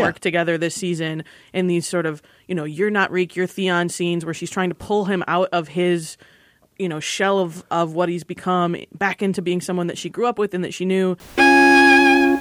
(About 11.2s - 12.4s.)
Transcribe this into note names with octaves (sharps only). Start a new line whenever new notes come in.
C#4 F4 G#5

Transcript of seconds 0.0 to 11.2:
work together this season in these sort of, you know, you're not Reek, you're Theon scenes where she's trying to pull him out of his you know shell of of what he's become back into being someone that she grew up with and that she knew